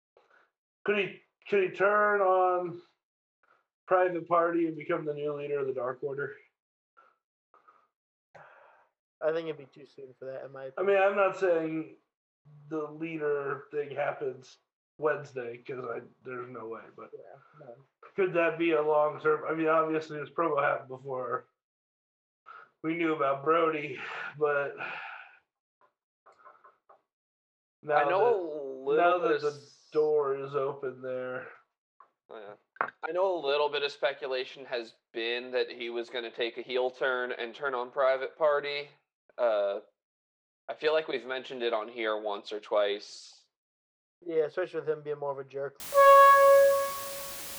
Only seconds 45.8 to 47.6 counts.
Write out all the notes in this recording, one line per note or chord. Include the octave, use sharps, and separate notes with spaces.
C#5